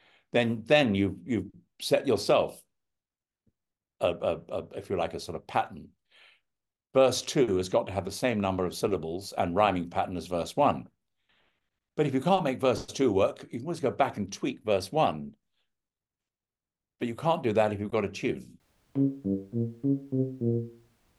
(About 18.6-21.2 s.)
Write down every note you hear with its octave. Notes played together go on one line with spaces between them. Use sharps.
C#3
G2
A#2
C#3
C3
A#2